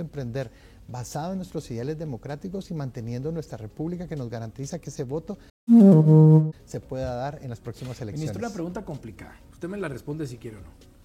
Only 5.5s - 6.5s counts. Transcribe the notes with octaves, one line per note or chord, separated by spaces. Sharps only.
A#3
G3
D#3
D#3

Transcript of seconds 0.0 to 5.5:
emprender basado en nuestros ideales democráticos y manteniendo nuestra república que nos garantiza que ese voto